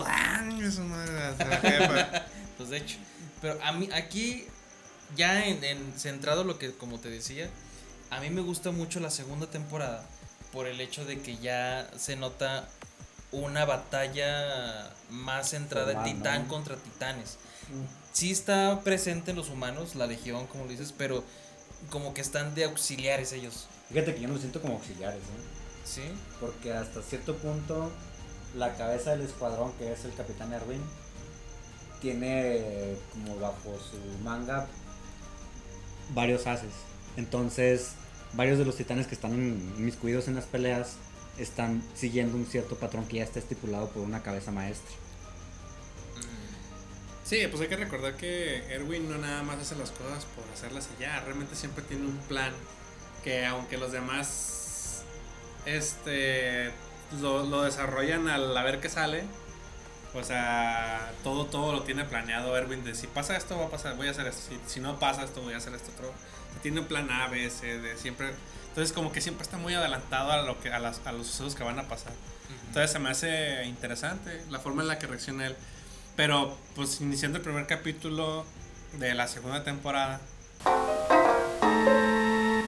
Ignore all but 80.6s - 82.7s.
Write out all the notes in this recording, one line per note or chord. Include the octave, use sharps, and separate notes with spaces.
A3 C4 F#4
D#5
D#4 F4 C5 E5 B6
F3 A#3
A3 D#4 G#4 A#5
C5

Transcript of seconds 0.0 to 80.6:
¡Ah! Eso no era la jefa. Pues de hecho. Pero a mí, aquí, ya en, en centrado lo que, como te decía, a mí me gusta mucho la segunda temporada por el hecho de que ya se nota una batalla más centrada en Formal, titán ¿no? contra titanes. Sí está presente en los humanos, la legión, como lo dices, pero como que están de auxiliares ellos. Fíjate que yo no lo siento como auxiliares, ¿eh? ¿Sí? Porque hasta cierto punto la cabeza del escuadrón, que es el capitán Erwin, tiene como bajo su manga varios haces. Entonces, varios de los titanes que están inmiscuidos en las peleas están siguiendo un cierto patrón que ya está estipulado por una cabeza maestra. Sí, pues hay que recordar que Erwin no nada más hace las cosas por hacerlas y ya. Realmente siempre tiene un plan que aunque los demás este lo, lo desarrollan al a ver qué sale. O sea, todo, todo lo tiene planeado Erwin de si pasa esto va a pasar, voy a hacer esto, si, si no pasa esto voy a hacer esto otro. Tiene un plan A, B, C, D, siempre. Entonces como que siempre está muy adelantado a lo que a, las- a los sucesos que van a pasar. Entonces se me hace interesante la forma en la que reacciona él. Pero pues iniciando el primer capítulo de la segunda temporada,